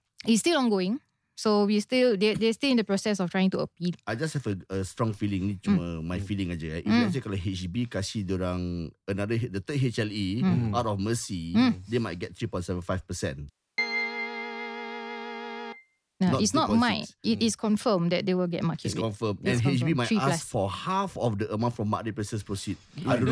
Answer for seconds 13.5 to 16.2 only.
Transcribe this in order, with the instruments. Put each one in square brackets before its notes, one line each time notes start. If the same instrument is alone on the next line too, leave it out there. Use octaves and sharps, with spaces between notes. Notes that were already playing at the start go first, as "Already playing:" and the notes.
[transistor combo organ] A#3 G#4 [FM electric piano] C7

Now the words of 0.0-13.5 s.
It's still ongoing. So we still they they're still in the process of trying to appeal. I just have a, a strong feeling ni cuma my feeling aja. Eh. If say kalau HB kasih orang another the third HLE out of mercy, they might get 3.75%.